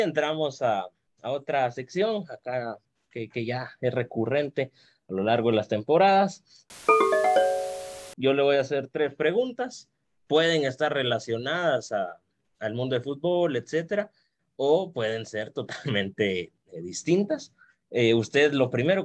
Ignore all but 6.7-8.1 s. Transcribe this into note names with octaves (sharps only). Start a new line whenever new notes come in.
A4
G4
D#5
F#5
C#5